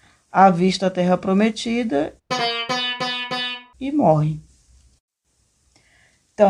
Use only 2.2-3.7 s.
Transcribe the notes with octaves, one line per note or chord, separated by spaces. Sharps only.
B3
A#3
B3
B3
B3